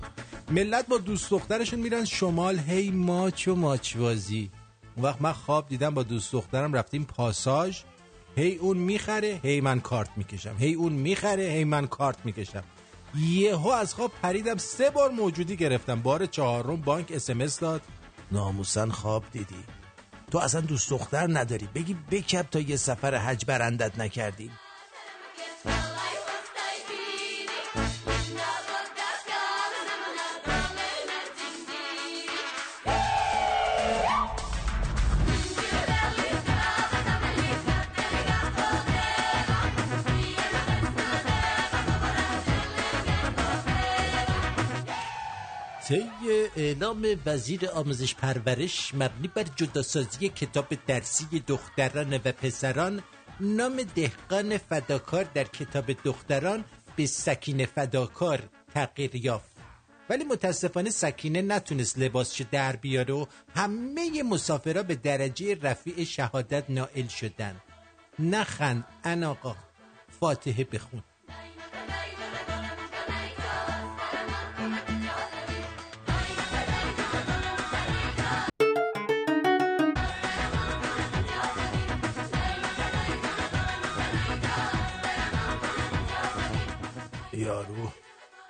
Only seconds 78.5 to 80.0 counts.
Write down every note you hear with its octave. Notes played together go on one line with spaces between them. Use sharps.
A4
F5
G#3
A4
D#4
F#4
F#4
D#4